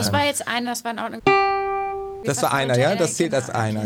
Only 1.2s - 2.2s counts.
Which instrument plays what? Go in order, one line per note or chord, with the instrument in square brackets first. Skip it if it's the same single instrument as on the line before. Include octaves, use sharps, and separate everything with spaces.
[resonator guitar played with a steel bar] G4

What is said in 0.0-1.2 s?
Das war jetzt einer, das war in Ordnung.